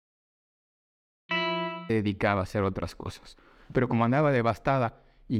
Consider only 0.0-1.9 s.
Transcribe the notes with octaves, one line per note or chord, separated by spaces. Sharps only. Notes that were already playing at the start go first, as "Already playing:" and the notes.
F3 E4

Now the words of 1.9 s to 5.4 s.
dedicaba a hacer otras cosas. Pero como andaba devastada y